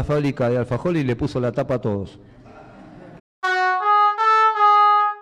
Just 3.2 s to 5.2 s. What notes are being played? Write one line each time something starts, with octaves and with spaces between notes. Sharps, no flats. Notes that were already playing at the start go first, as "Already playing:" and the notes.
F#4
G#4
A4
G#4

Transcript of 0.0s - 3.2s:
fábrica de alfajol y le puso la tapa a todos.